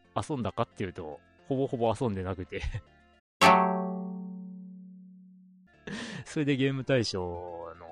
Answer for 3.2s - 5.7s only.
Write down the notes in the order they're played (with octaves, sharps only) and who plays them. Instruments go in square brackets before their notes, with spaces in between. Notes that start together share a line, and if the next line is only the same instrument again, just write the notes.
[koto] F#3 A3 G4 A4 C#5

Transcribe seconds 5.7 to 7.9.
それでゲーム大賞の